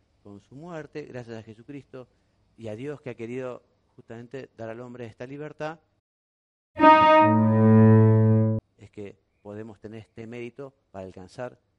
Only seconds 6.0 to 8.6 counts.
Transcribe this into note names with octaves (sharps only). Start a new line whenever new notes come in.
D#4
A2